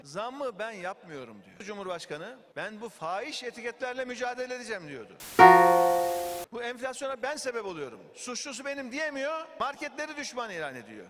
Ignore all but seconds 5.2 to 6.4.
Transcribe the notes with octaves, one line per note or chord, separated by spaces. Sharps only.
F3 F#4 A#4